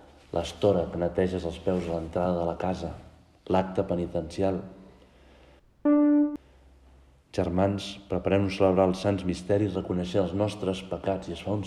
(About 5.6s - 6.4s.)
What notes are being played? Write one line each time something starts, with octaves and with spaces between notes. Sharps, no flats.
D4